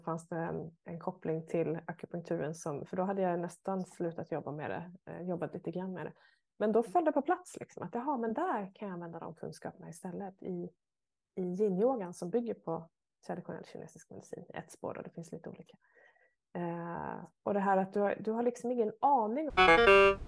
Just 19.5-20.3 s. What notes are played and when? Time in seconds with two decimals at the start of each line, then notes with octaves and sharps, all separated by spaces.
19.58 F#3
19.67 E3
19.77 A#3
19.87 G3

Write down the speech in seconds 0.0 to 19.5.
fanns det en, en, koppling till akupunkturen, som, för då hade jag nästan slutat jobba med det, eh, jobbat lite grann med det. Men då föll det på plats, liksom, att jaha, men där kan jag använda de kunskaperna istället i, i yin-yogan som bygger på traditionell kinesisk medicin, ett spår och det finns lite olika. Eh, och det här att du har, du har liksom ingen aning